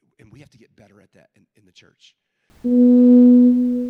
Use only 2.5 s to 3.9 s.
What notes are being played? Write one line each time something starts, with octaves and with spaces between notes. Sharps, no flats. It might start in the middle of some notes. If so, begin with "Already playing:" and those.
B3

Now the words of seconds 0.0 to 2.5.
And we have to get better at that in, in the church.